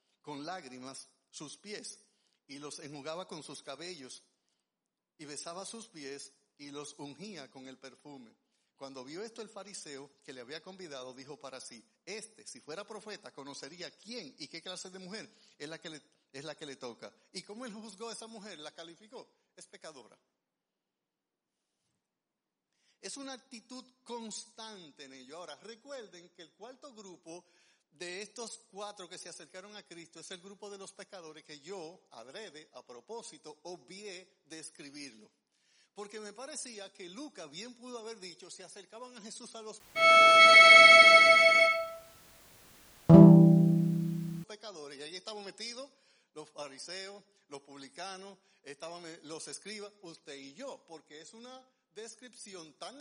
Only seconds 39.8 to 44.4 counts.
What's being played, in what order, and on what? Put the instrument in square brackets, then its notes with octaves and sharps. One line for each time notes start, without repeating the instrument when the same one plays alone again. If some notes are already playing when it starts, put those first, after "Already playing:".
[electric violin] E5 C#7
[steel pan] E3 G3